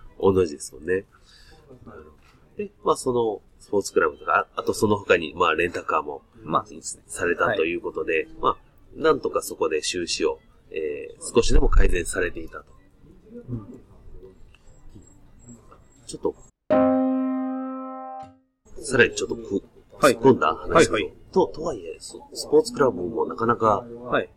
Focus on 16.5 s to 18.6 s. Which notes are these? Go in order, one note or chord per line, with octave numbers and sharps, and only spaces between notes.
C4 D#5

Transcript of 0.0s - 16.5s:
同じですもんね。で、まあその、スポーツクラブとか、ああとその他に、まあレンタカーもまあ、そうですね。されたということで、まあ、なんとかそこで収支を、えー、少しでも改善されていたと。ちょっと、